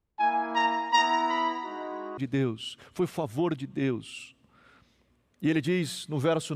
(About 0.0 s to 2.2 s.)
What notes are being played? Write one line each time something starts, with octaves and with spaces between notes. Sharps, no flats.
A#3 E4 G#5
A#5
B3 E4 A#5
B5
G#3 D#4 F#4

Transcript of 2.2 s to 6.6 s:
de Deus, foi favor de Deus. E ele diz no verso